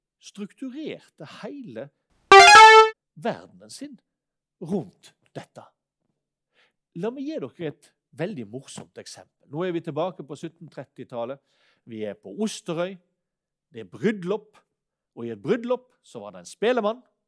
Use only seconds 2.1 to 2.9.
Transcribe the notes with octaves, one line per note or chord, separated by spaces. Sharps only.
G4
F5
G#5
A4